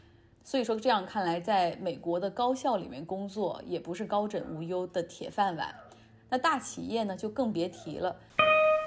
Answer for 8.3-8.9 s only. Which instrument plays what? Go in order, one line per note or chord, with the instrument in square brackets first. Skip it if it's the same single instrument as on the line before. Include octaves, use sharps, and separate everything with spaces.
[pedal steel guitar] D#5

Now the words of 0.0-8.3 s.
所以说这样看来，在美国的高校里面工作也不是高枕无忧的铁饭碗。那大企业呢，就更别提了。